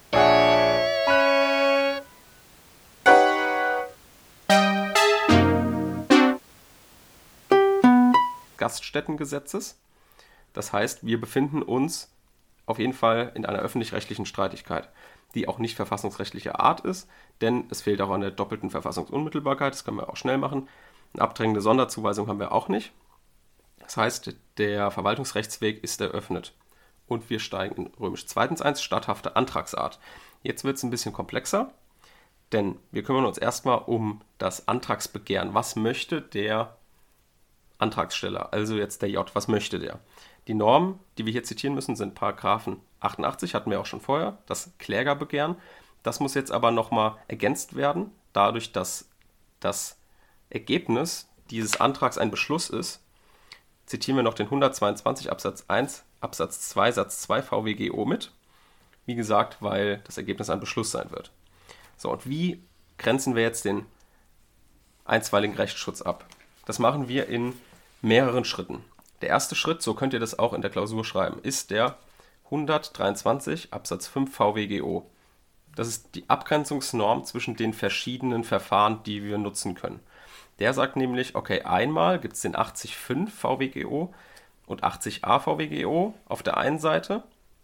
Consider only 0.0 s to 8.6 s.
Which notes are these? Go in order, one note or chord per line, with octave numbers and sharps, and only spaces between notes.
A#1 D4 G#4 C#5 E5 F#5
C#4 B5 F#6
D#4 G4 B4 C#5 F#5
G3 D#5 G5
G#4 E5 A5
F#2 C3 A#3 D#4
C4 D4 F#4
G4
B3
B5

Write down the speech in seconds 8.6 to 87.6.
Gaststättengesetzes. Das heißt, wir befinden uns auf jeden Fall in einer öffentlich-rechtlichen Streitigkeit, die auch nicht verfassungsrechtlicher Art ist, denn es fehlt auch an der doppelten Verfassungsunmittelbarkeit, das können wir auch schnell machen. Eine abdrängende Sonderzuweisung haben wir auch nicht. Das heißt, der Verwaltungsrechtsweg ist eröffnet. Und wir steigen in römisch zweitens 1, statthafte Antragsart. Jetzt wird es ein bisschen komplexer. Denn wir kümmern uns erstmal um das Antragsbegehren. Was möchte der Antragsteller, also jetzt der J, was möchte der? Die Normen, die wir hier zitieren müssen, sind Paragraphen 88, hatten wir auch schon vorher, das Klägerbegehren. Das muss jetzt aber nochmal ergänzt werden, dadurch, dass das Ergebnis dieses Antrags ein Beschluss ist. Zitieren wir noch den 122 Absatz 1 Absatz 2 Satz 2 VWGO mit. Wie gesagt, weil das Ergebnis ein Beschluss sein wird. So, und wie grenzen wir jetzt den einstweiligen Rechtsschutz ab? Das machen wir in mehreren Schritten. Der erste Schritt, so könnt ihr das auch in der Klausur schreiben, ist der 123 Absatz 5 VWGO. Das ist die Abgrenzungsnorm zwischen den verschiedenen Verfahren, die wir nutzen können. Der sagt nämlich, okay, einmal gibt es den 80.5 VWGO und 80a VWGO auf der einen Seite